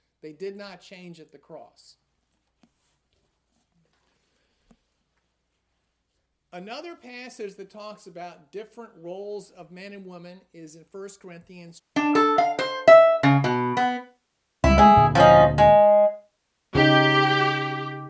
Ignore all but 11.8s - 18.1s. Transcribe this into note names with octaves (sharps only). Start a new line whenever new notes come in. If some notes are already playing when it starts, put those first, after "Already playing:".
D4
A4
F5
C5
E5
C#3
B2
B3
C#2 G3 E4
G#3 A3 E4 G#4
D2 A#2 D3
F3 C#4 D#4
G#3
C#3 D#4 G4